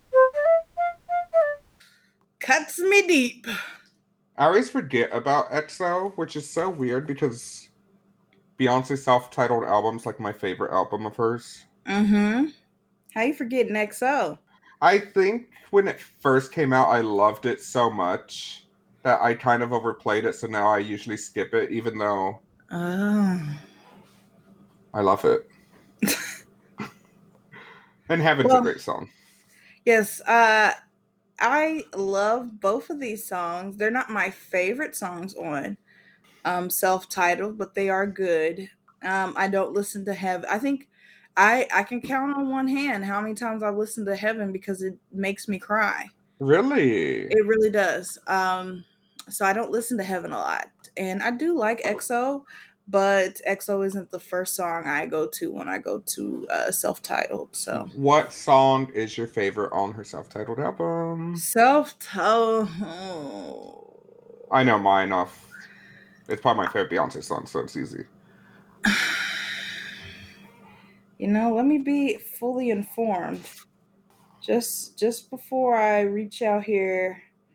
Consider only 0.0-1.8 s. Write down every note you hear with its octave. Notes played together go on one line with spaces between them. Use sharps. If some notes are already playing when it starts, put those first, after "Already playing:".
C5
D5
E5
F5
F5
E5
D5